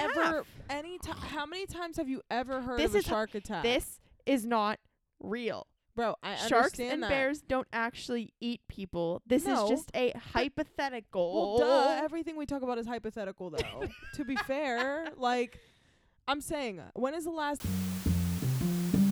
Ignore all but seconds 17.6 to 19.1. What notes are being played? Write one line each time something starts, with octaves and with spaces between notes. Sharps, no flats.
F#2
F2
C3
F3
C#3 G3